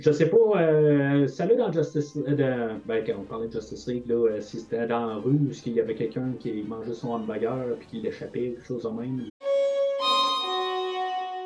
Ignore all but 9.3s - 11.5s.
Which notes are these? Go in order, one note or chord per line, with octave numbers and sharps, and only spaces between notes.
C#5
C6 D#6
F#4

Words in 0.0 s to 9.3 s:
Je sais pas, euh, ça là dans Justice euh, de, ben, quand on parlait de Justice League, là, euh, si c'était dans la rue ou s'il y avait quelqu'un qui mangeait son hamburger puis qui l'échappait, quelque chose de même.